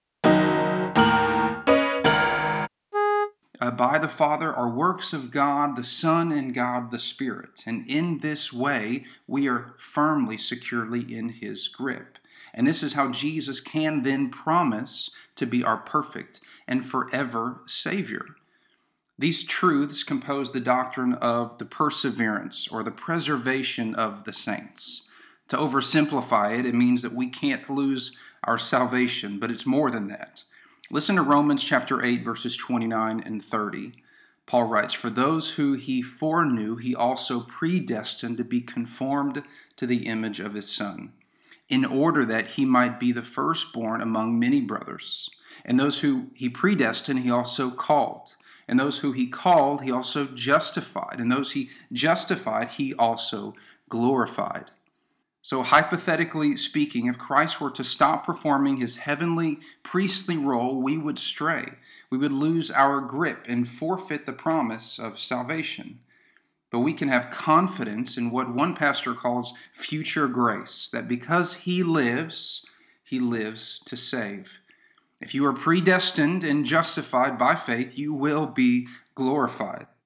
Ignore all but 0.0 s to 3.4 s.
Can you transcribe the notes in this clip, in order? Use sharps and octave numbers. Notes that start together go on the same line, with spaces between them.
F#1 D#3 F#3 D#5
D#2 A2 A#4 F6 F#7
C#4 B4 D#5
G#1 C#2 A#4 F6 F#7
G#4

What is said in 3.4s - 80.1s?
uh, by the Father are works of God, the Son, and God the Spirit. And in this way, we are firmly, securely in His grip. And this is how Jesus can then promise to be our perfect and forever Savior. These truths compose the doctrine of the perseverance or the preservation of the saints. To oversimplify it, it means that we can't lose our salvation, but it's more than that. Listen to Romans chapter 8, verses 29 and 30. Paul writes, For those who he foreknew, he also predestined to be conformed to the image of his Son, in order that he might be the firstborn among many brothers. And those who he predestined, he also called. And those who he called, he also justified. And those he justified, he also glorified. So, hypothetically speaking, if Christ were to stop performing his heavenly priestly role, we would stray. We would lose our grip and forfeit the promise of salvation. But we can have confidence in what one pastor calls future grace, that because he lives, he lives to save. If you are predestined and justified by faith, you will be glorified.